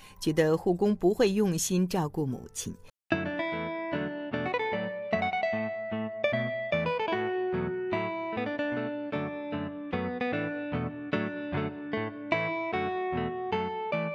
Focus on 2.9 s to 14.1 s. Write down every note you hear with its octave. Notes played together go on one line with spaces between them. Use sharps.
F#2 D3 F#3 A3 E4
D4
E4
E2 E3 A3
E2 D3 F#3 A3 D4
E2 B2 A3 D4
F#4
B4
A4
A2 F#3 A3 D5
F#2 F#3 A3 E5
F#5
F#5
E5
A2 A3
A2 A3
D5
B2 A3 E5
E2 E3 A3 D5
B4
A4
E4
A2 A3 F#4
E2 B2 F#3 A3
A2 F#3 A3 E4
A2 A3 B3
D4
D4
B2 A3
F#2 D3 F#3 A3 D4
F#2 D3 A3
F#2 F#3 A3 B3
B3
A2 E3 A3 D4
E2 B2 A3
A2 F#3 A3 D4
F#2 D3 F#3 A3
A2 A3
A2 E3 A3 E4
F#2 D3 A3 F#4
E2 B2 A3
F#2 F#3 A3 A4
E3 A3 D5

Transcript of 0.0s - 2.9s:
觉得护工不会用心照顾母亲，